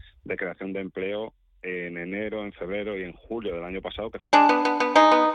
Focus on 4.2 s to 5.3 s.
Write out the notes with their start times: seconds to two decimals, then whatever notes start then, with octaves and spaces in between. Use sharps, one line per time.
4.33 G#3 D4
4.49 B3
4.65 B3
4.80 B3
4.96 G#3 D#4
5.12 B3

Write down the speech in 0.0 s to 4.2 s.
de creación de empleo en enero, en febrero y en julio del año pasado, que